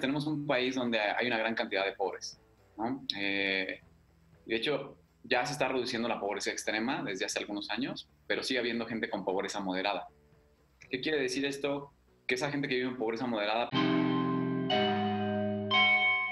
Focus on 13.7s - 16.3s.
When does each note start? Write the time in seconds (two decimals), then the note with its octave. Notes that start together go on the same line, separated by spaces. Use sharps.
13.72 C3 F3 G3 D#4 C6
14.70 G#2 G4 D#5 F#5
15.71 F#5 C6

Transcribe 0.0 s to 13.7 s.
tenemos un país donde hay una gran cantidad de pobres, ¿no? Eh, de hecho, ya se está reduciendo la pobreza extrema desde hace algunos años, pero sigue habiendo gente con pobreza moderada. ¿Qué quiere decir esto? Que esa gente que vive en pobreza moderada